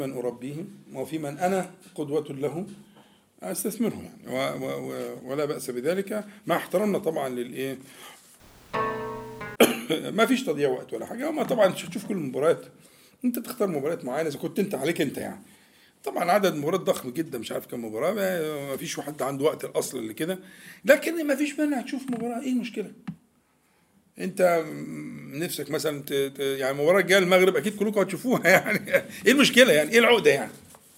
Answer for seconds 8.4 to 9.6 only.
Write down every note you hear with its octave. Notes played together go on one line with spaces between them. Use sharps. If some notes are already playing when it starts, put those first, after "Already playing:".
B2 A3 D#4
G#3